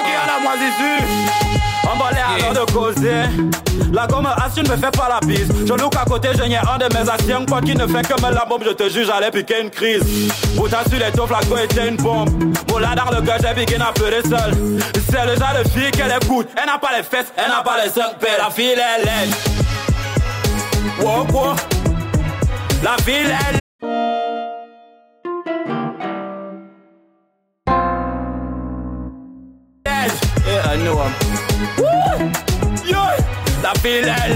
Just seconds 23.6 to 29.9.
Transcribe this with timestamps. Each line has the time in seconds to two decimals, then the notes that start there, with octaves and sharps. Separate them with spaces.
23.83 A#3 D4 A#4 D#5 F5
25.25 F4
25.46 E4 F4 E5
25.65 D#2 D3 E3 G#3 A#3 G4
26.00 G3 E4 D#5 F#5
27.67 B1 C4 F4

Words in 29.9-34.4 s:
Laide Yeah, I know I'm Yo La fille, elle est.